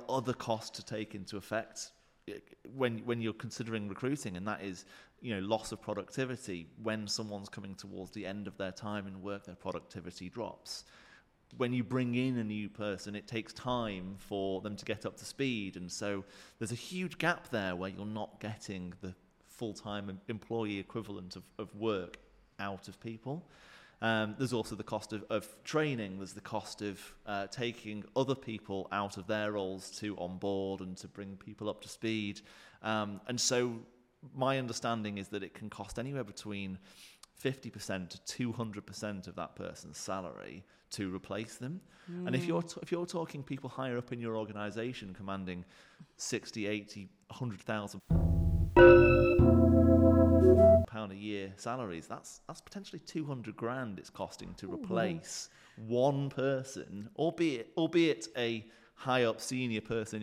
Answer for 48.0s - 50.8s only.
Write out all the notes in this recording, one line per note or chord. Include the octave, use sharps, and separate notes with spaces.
D1 F2 E3
F1 B2 D4 F4 C5 E6
F2 B2 A#3 C4 E4
F#4
G3 E5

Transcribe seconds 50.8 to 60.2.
pound a year salaries, that's that's potentially 200 grand it's costing to replace Ooh. one person, albeit albeit a high up senior person in